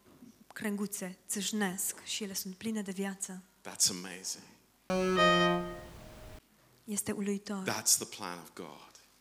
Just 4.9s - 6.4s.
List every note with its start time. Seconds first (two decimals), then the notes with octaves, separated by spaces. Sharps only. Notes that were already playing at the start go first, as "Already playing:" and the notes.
Already playing: F#3
5.16 F3 D#5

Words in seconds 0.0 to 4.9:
crenguțe, țâșnesc și ele sunt pline de viață. That's amazing.